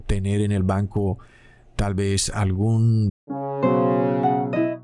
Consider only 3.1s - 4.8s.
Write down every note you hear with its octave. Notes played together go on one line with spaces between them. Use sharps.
C#3 C#4
B2 F#3 F#4 C5
F#5
E4 D#5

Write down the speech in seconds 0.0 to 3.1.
tener en el banco tal vez algún